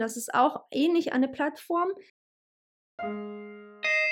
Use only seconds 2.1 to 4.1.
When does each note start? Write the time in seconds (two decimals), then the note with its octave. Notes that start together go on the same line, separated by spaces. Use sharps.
2.99 G#3 F5
3.84 D#5 C7 E7